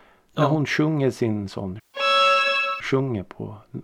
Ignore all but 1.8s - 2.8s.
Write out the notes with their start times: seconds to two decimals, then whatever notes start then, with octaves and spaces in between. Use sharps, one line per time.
1.97 C#5 E6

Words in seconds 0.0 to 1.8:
När Ja. hon sjunger sin sån.